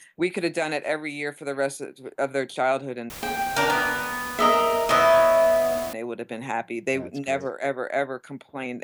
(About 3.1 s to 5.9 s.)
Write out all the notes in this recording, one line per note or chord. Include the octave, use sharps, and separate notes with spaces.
G5
D4 A#4
B3
A#4 D#5 E5
B3 E4 C#5 D#5 E5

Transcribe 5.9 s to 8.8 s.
they would have been happy. They never, ever, ever complained.